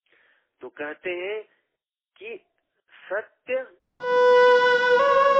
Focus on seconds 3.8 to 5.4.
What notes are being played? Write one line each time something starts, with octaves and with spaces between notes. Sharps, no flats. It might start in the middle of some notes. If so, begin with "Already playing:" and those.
B4
C#5